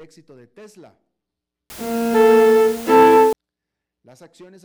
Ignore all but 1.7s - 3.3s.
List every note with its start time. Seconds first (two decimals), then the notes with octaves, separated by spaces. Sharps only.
1.80 A#3
2.13 A4
2.86 C4 E4 A4